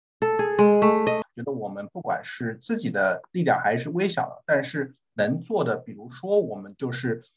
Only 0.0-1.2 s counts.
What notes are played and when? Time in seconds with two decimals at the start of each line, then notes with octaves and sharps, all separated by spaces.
0.22 A4
0.39 G#4
0.59 G#3
0.82 A3
1.07 D#5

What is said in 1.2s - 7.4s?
觉得我们不管是自己的力量还是微小的，但是能做的，比如说我们就是